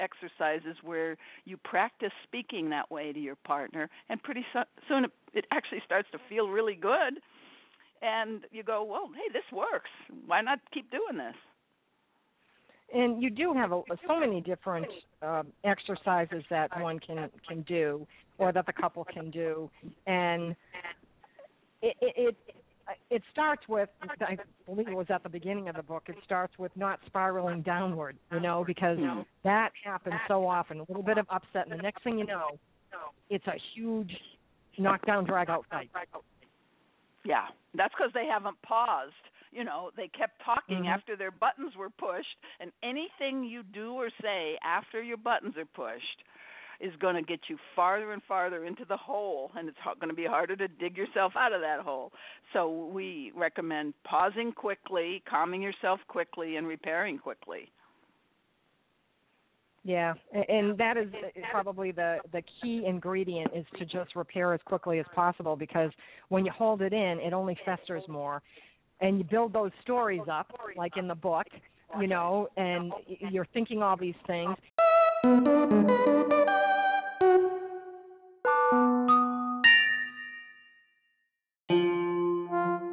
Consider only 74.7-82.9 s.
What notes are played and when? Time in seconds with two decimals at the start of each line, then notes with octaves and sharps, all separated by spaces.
74.79 E5
75.24 B3
75.46 D4
75.71 G#3
75.88 B4
76.07 D4
76.31 D5
76.47 G5
77.21 F#4
78.45 B4 A5 D6
78.72 B3
79.08 D#6
79.64 A6 A#6 D7 F7
81.70 F3
82.49 F4